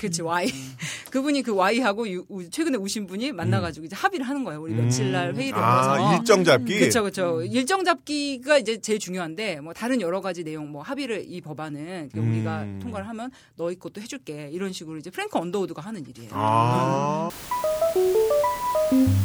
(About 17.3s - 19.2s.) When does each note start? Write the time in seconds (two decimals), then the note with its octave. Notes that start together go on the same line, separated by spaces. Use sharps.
17.51 B5
17.64 D#5
17.81 E5
17.96 F#4
18.15 A4
18.30 D5
18.44 B5
18.75 D#5
18.92 C4
19.07 G2